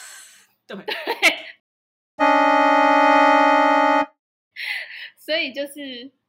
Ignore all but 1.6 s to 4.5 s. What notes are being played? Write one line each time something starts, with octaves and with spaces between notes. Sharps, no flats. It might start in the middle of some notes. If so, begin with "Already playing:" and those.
C#4 D4 D#5